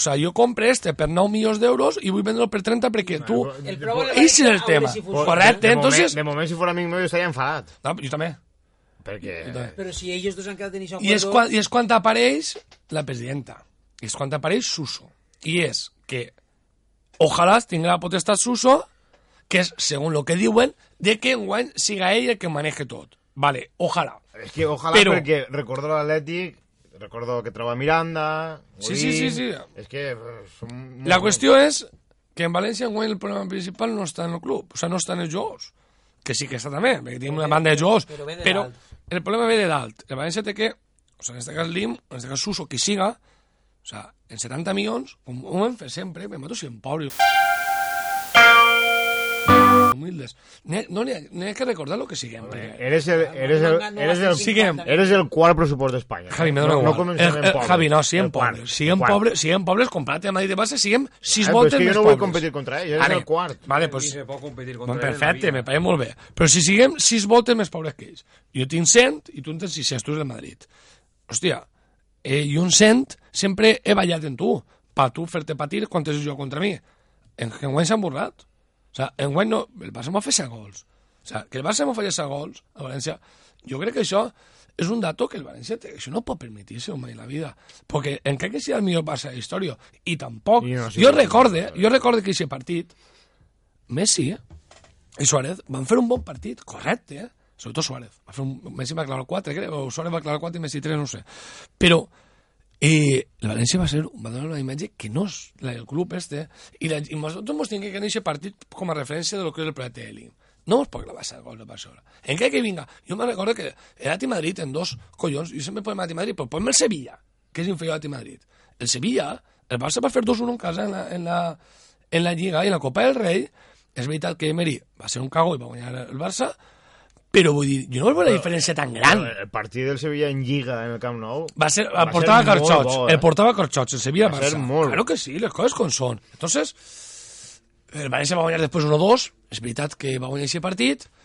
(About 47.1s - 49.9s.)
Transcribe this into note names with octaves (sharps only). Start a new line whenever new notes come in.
F5 G5
A#3 C5 F5 F6 D7 G7
G2 B3 D6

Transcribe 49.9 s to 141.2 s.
humildes. No n'hi ha, n'hi ha que recordar lo que siguem. perquè- Eres el, eres el, eres el, siguem. eres el quart pressupost d'Espanya. Javi, me dona no, igual. No Eh, en eh, pobres. Javi, no, siguem pobres. Siguem el quart. pobres, siguem pobres, comparate a Madrid i Barça, siguem sis però voltes és que jo no vull pobres. competir contra ell, eres Vale, el quart. Vale, Ni pues, se pot competir contra Bon, en perfecte, me pareix molt bé. Però si siguem sis voltes més pobres que ells, jo tinc 100 i tu en tens 600, tu ets del Madrid. Hòstia, eh, jo en 100 sempre he ballat en tu, per tu fer-te patir quan tens jo contra mi. En, enguany s'han burlat. O sea, enguany no, el Barça m'ha fet 7 gols. O sea, que el Barça m'ha fallat 7 gols a València, jo crec que això és un dato que el València té, això no pot permetir-se mai en la vida, perquè encara que sigui el millor Barça de la història, i tampoc, I no, sí, jo sí, recorde, sí. jo recorde que aquest partit, Messi i Suárez van fer un bon partit, correcte, eh? sobretot Suárez. Va fer un, Messi va clavar 4, crec, o Suárez va clavar 4 i Messi 3, no sé. Però eh, el València va, ser, va donar una imatge que no és la del club este, i, la, i nosaltres ens tinguem que aquest partit com a referència de lo que és el l'IM. No us pot clavar el gol de Barcelona. Encara que vinga, jo me recordo que el Ati Madrid en dos collons, jo sempre posem Ati Madrid, però posem el Sevilla, que és inferior a Madrid. El Sevilla, el Barça va fer 2-1 en casa en la, en, la, en la Lliga i en la Copa del Rei, és veritat que Emery va ser un cago i va guanyar el Barça, però vull dir, jo no veig una diferència tan gran. El partit del Sevilla en Lliga en el Camp Nou Va ser, Va el portava ser Carxots, bo, eh? el portava Carxots, el Sevilla Va Barça. ser molt Claro que sí, les coses com són. Entonces, el València va guanyar després 1-2, és veritat que va guanyar aquest partit,